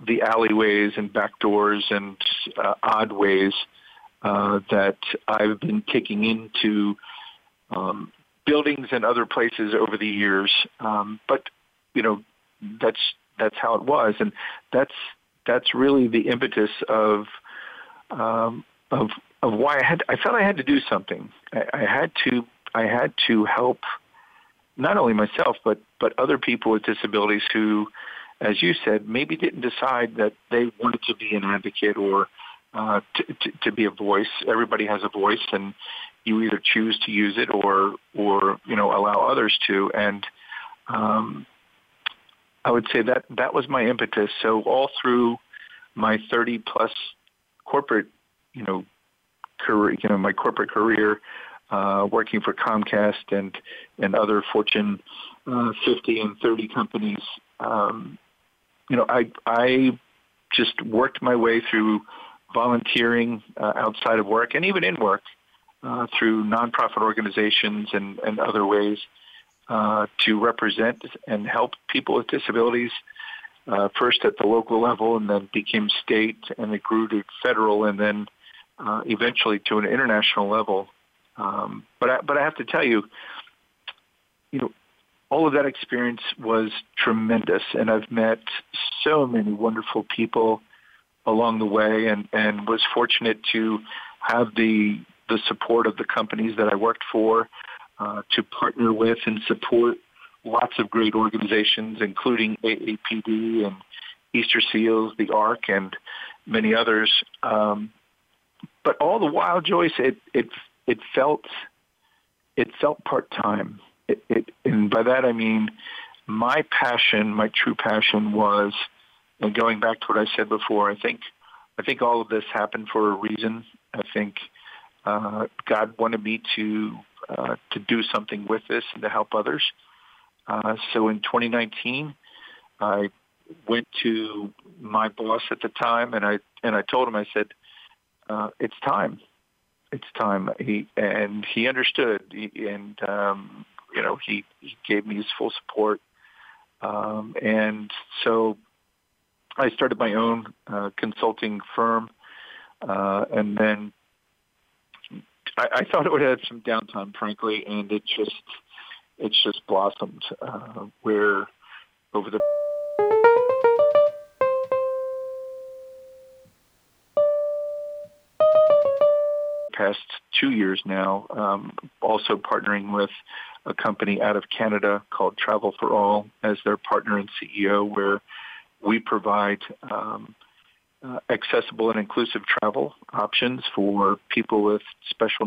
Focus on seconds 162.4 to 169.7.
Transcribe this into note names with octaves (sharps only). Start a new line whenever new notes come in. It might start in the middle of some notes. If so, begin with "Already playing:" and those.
Already playing: D5
G#4
A4
A#4
B4
C5
A#4
D5
D5
C5
C5
D5
D#5
D#5
D5
C#5
D5